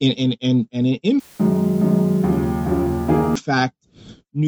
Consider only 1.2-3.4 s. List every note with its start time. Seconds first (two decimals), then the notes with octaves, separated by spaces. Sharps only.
1.40 F#2 D#3 G#3
1.81 F#2 D#3 G#3
2.24 D#2 C#3 F3
2.66 D#2 C#3 F3
3.08 D#3 A#3 D#4 G#4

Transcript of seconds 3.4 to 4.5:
fact, New